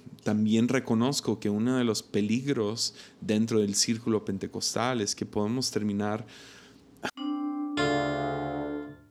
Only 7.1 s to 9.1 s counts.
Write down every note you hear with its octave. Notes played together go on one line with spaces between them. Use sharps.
C4 D4
D2 C#3 F4